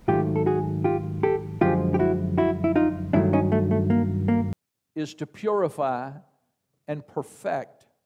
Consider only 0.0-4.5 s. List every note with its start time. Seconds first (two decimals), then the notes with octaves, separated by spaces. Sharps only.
0.08 G#2 D#3 F#3 A3 F4 G4
0.36 A4
0.46 F#4 G#4
0.84 F4 G4
1.23 G4 A4
1.61 F#2 D3 F3 G#3 F4 G4
1.94 G4
1.99 E4 F#4
2.38 E4 F#4
2.64 E4
2.76 D#4 F4
3.13 G2 D#3 F#3 A3 D4 E4
3.33 C#4 D#4
3.52 A3
3.71 A3
3.90 A#3
4.28 A#3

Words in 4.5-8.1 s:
is to purify and perfect